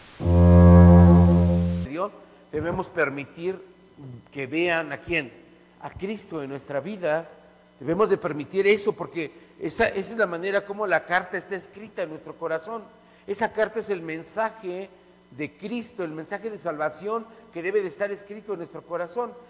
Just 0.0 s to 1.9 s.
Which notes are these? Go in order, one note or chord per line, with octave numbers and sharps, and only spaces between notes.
F2